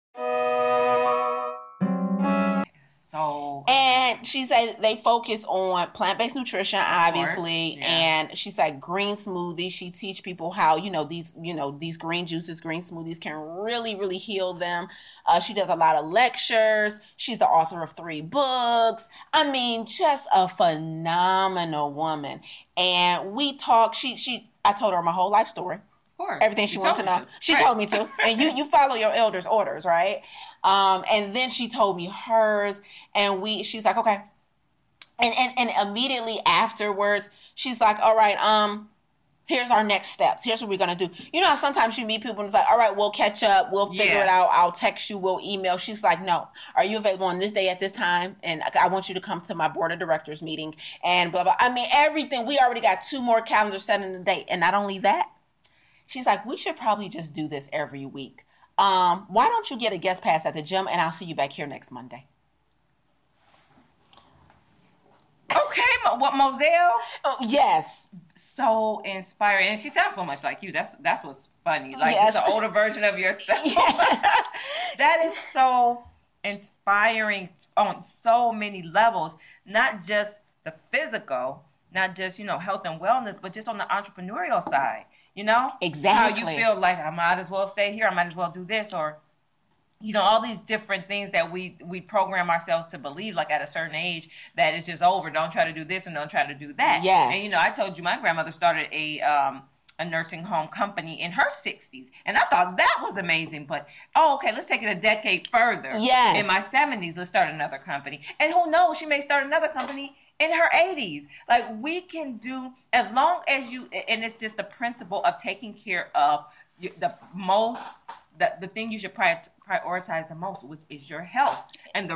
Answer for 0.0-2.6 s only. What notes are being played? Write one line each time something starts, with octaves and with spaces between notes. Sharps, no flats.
B3 D#5
C#6 D6 E6
F#3 G3 C4
C#4 E5